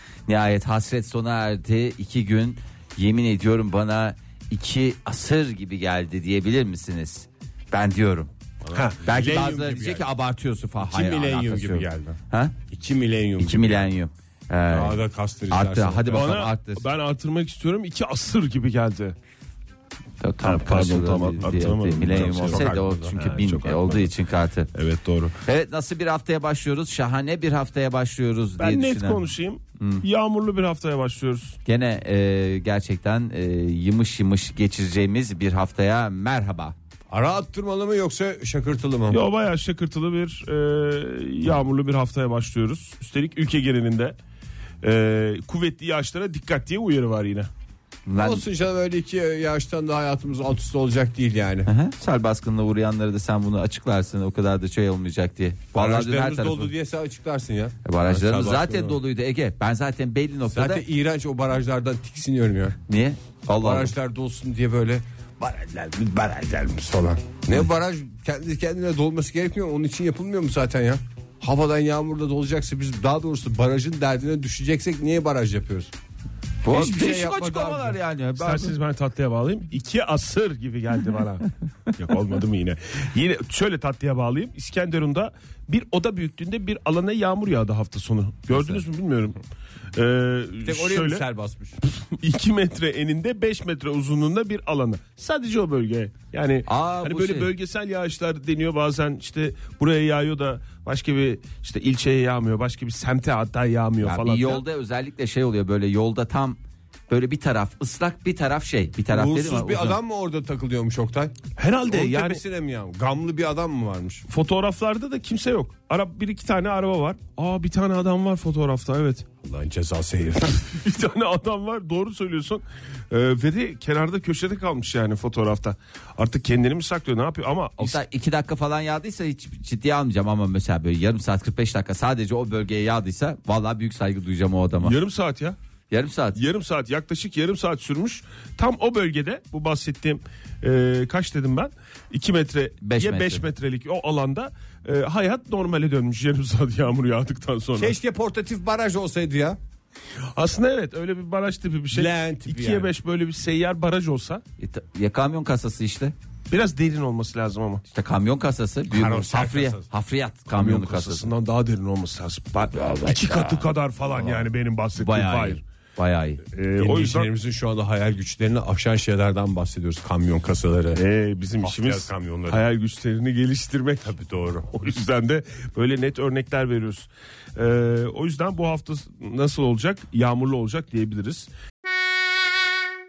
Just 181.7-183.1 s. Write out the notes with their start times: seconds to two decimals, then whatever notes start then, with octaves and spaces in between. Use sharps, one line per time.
181.86 F#4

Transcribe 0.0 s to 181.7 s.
Nihayet hasret sona erdi. İki gün yemin ediyorum bana iki asır gibi geldi diyebilir misiniz? Ben diyorum. ha, Belki Milenyum bazıları gibi diyecek geldi. ki abartıyorsun falan. İki Hayır, milenyum alakası gibi yok. geldi. Ha? 2 milenyum. İki milenyum. Ee, Daha da kastıracağız. arttı. Hadi bakalım bana arttır. ben artırmak istiyorum iki asır gibi geldi. Tam, tam pardon, bir- bir- atamadım. bir Milenyum olsaydı o çünkü Ha, bin çok e, olduğu için kartı. Evet doğru. Evet nasıl bir haftaya başlıyoruz? Şahane bir haftaya başlıyoruz diye Ben net düşünüyorum. konuşayım. Yağmurlu bir haftaya başlıyoruz. Gene e, gerçekten e, yımış yımış geçireceğimiz bir haftaya merhaba. Ara attırmalı mı yoksa şakırtılı mı? Yo bayağı şakırtılı bir e, yağmurlu bir haftaya başlıyoruz. Üstelik ülke genelinde e, kuvvetli yağışlara dikkat diye uyarı var yine. Ben, Olsun canım öyle iki yaştan da hayatımız alt üst olacak değil yani. Hı hı. Sel baskınına uğrayanları da sen bunu açıklarsın o kadar da şey olmayacak diye. Barajlarımız tarafı. doldu diye sen açıklarsın ya. E, Barajlarımız Sabah zaten doluydu Ege. Ben zaten belli noktada. Zaten iğrenç o barajlardan tiksiniyorum ya. Niye? Allah Allah. Barajlar dolsun diye böyle barajlar mı barajlar mı falan. Ne baraj kendi kendine dolması gerekmiyor? Onun için yapılmıyor mu zaten ya? Havadan yağmurda dolacaksa biz daha doğrusu barajın derdine düşeceksek niye baraj yapıyoruz? Bu Hiçbir şey değişik yapmadı açıklamalar abi. yani. Ben- İsterseniz ben tatlıya bağlayayım. İki asır gibi geldi bana. Yok olmadı mı yine? Yine şöyle tatlıya bağlayayım. İskenderun'da bir oda büyüklüğünde bir alana yağmur yağdı hafta sonu. Gördünüz mü bilmiyorum. Ee, Tek oraya şöyle sel basmış? 2 metre eninde 5 metre uzunluğunda bir alana. Sadece o bölge. Yani Aa, hani böyle şey. bölgesel yağışlar deniyor bazen işte buraya yağıyor da başka bir işte ilçeye yağmıyor. Başka bir semte hatta yağmıyor Ya falan. bir yolda özellikle şey oluyor böyle yolda tam böyle bir taraf ıslak bir taraf şey bir taraf dedim Uğursuz ama bir uzun. adam mı orada takılıyormuş Oktay? Herhalde Onun yani tepesine mi ya? Gamlı bir adam mı varmış? fotoğraflarda da kimse yok. Ara bir iki tane araba var. Aa bir tane adam var fotoğrafta evet. Allah'ın cezası herif. bir tane adam var doğru söylüyorsun. Ee, ve de kenarda köşede kalmış yani fotoğrafta. Artık kendini mi saklıyor ne yapıyor ama Mesela iki dakika falan yağdıysa hiç ciddiye almayacağım ama mesela böyle yarım saat 45 dakika sadece o bölgeye yağdıysa vallahi büyük saygı duyacağım o adama. yarım saat ya. Yarım saat. yarım saat yaklaşık yarım saat sürmüş. Tam o bölgede bu bahsettiğim e, kaç dedim ben 2 metre Beş ya metre. 5 metrelik o alanda e, hayat normale dönmüş yarım saat yağmur yağdıktan sonra. Keşke portatif baraj olsaydı ya. Aslında evet öyle bir baraj tipi bir şey. Leğen tipi 2'ye yani. 5 böyle bir seyyar baraj olsa E, ta- Ya kamyon kasası işte. biraz derin olması lazım ama. İşte kamyon kasası. Büyük Karoser hafriye, kasası. hafriyat kamyonu kasası. kasasından daha derin olması lazım. Ben, iki katı kadar falan yani benim bahsettiğim Bayağı hayır. Bayağı iyi. E, o yüzden şu anda hayal güçlerini aşan şeylerden bahsediyoruz. Kamyon kasaları. e, bizim işimiz kamyonları. hayal güçlerini geliştirmek. Tabii doğru. O yüzden de böyle net örnekler veriyoruz. E, o yüzden bu hafta nasıl olacak? Yağmurlu olacak diyebiliriz.